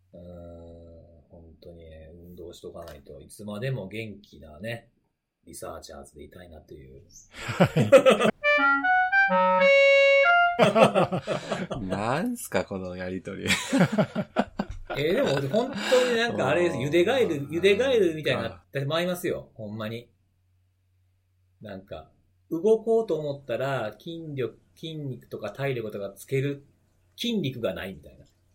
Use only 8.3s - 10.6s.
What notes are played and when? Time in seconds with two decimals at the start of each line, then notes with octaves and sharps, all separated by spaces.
8.44 D5
8.59 C#4
8.84 F#5
9.12 G5
9.30 F#3
9.60 C#5
10.25 F5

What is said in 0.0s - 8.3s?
うーん、本当にね、運動しとかないといつまでも元気なね、リサーチャーズでいたいなという。